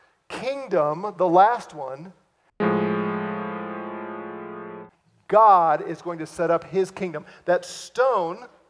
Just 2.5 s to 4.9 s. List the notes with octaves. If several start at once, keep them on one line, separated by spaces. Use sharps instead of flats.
A2 F3 G#3